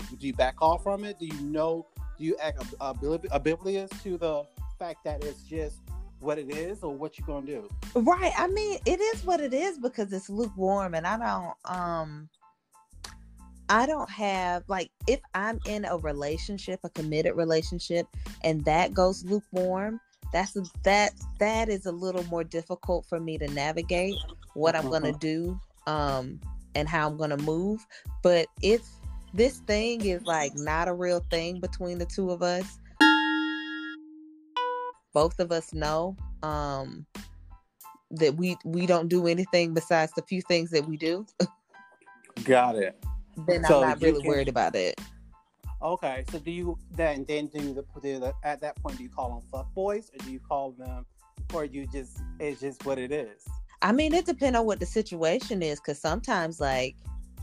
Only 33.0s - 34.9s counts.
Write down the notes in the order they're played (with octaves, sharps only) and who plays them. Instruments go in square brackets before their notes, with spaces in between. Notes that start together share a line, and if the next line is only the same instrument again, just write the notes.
[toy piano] D#4 [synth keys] F6 G#6 A#6
[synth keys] B4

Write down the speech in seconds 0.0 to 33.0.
Do you back off from it? Do you know? Do you act oblivious to the fact that it's just what it is, or what you're gonna do? Right. I mean, it is what it is because it's lukewarm and I don't um I don't have like if I'm in a relationship, a committed relationship and that goes lukewarm, that's that that is a little more difficult for me to navigate what I'm going to do um and how I'm going to move, but if this thing is like not a real thing between the two of us,